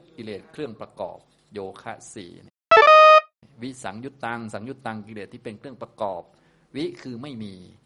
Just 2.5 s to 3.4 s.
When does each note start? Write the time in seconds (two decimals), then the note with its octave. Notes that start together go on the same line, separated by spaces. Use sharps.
2.71 E5
2.77 A4
2.82 D5
2.87 D#5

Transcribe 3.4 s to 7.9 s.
วิสังยุตตังสังยุตตังกิเลสที่เป็นเครื่องประกอบวิคือไม่มี